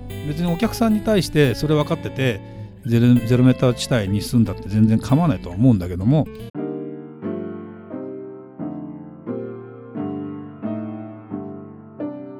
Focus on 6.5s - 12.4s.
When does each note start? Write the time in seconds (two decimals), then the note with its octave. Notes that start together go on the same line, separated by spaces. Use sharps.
6.55 D3 G3 A#3 D#4
7.22 G2 F3 A3
7.90 C3 G3 C4 D#4
8.59 F2 D3 A3 D#4
9.27 A#2 G3 C4
9.95 G2 D3 A3
10.62 A2 A3 D#4
11.30 G2 D3 A3
11.98 C3 G3 D4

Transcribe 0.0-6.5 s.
別にお客さんに対してそれ分かっててゼロゼロメーター地帯に住んだって全然構わないとは思うんだけども